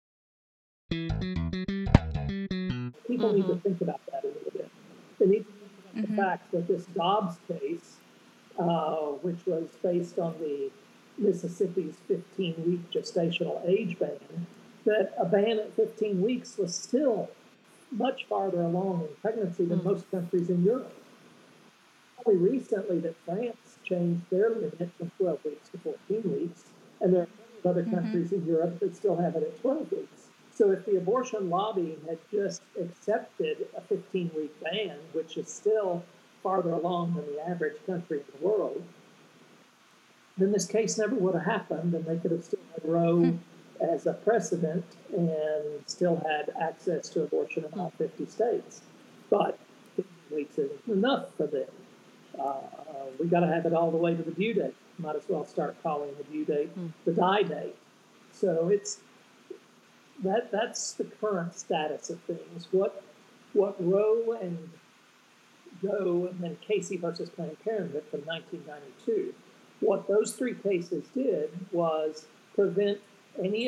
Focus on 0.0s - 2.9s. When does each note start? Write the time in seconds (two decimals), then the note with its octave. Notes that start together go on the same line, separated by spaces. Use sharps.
0.91 E3
1.09 G#1
1.21 F#3
1.36 E2
1.53 F#3
1.68 G3
1.86 D1
1.97 D#2
2.14 C#2
2.29 G3
2.51 F#3
2.69 B2